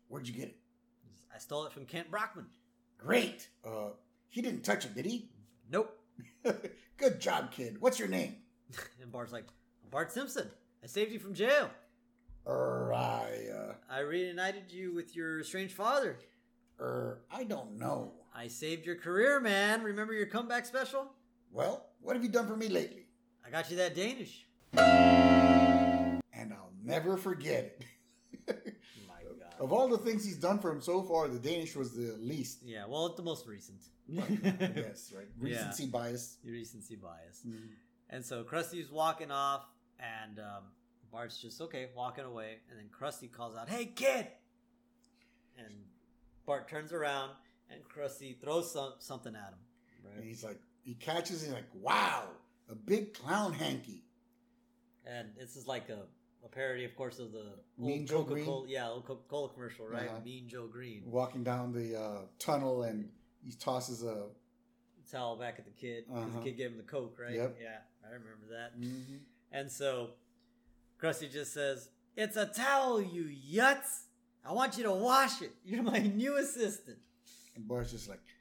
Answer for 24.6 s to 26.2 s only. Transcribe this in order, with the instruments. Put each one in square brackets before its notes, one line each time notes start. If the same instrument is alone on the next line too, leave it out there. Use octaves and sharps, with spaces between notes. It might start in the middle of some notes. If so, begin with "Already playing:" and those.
[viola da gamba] F2 C#4 [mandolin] E5 F5